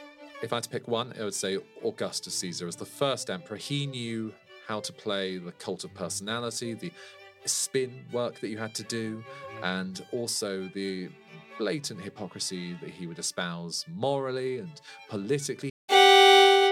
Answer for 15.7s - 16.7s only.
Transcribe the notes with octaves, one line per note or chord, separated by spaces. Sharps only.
G4 F#5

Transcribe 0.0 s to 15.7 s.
If I had to pick one, I would say Augustus Caesar as the first emperor. He knew how to play the cult of personality, the spin work that you had to do, and also the blatant hypocrisy that he would espouse morally and politically.